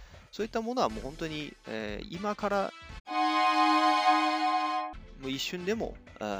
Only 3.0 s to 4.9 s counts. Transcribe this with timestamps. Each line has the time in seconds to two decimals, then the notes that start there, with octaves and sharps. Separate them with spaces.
3.11 D#4 F#5 G#5 C6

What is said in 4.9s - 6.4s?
もう一瞬でも